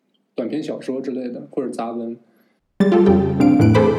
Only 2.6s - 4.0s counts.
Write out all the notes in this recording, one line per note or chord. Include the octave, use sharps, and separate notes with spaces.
G3 G#3 A6
F4 G4 A4
F2 C#3 G3 G5
A1 C3 C4 D4 F5 D7
F2 A2 E3 F#6 D7
G#4 A4 B4 C5 B5 D6